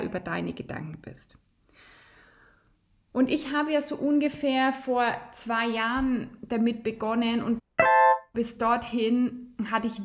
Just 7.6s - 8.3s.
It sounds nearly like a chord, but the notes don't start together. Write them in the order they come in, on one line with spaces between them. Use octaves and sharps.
E5 C5 A5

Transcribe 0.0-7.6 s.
über deine Gedanken bist. Und ich habe ja so ungefähr vor zwei Jahren damit begonnen und